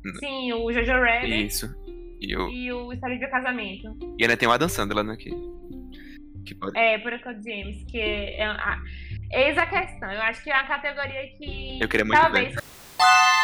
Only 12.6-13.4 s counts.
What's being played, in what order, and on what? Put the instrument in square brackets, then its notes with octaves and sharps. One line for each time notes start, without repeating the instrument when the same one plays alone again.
[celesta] F#5 D#6 F#6 [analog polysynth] A5 C6 B6